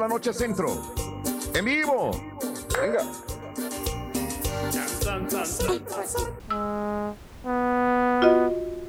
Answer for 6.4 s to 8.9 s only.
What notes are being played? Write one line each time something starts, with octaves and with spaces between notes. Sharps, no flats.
G#3 E6
B3
F4 F#4 D#5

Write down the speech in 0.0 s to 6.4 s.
la noche centro. En vivo. Venga. Soy profesor